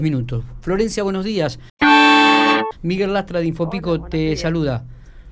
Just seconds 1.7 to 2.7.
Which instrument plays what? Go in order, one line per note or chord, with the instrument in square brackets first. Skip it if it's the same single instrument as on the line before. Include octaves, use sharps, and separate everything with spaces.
[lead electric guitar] A2 G5 [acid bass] D4 [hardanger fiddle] A4 C#6